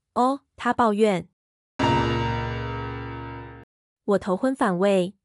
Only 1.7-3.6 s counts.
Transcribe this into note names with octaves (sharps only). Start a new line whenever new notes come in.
C#2 A#2 A#5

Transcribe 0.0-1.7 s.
哦，他抱怨。